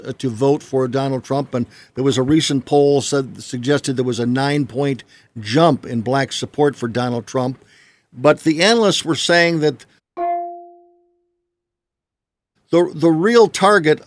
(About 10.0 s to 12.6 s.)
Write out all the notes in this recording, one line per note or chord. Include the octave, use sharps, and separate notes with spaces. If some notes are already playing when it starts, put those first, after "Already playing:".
F4 F5